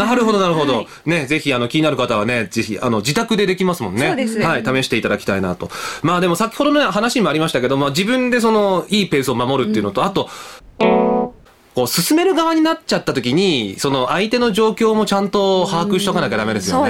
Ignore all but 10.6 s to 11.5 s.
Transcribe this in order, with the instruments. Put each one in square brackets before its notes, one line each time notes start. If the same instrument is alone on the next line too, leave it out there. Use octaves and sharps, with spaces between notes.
[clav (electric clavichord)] F#3 A3 [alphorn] B3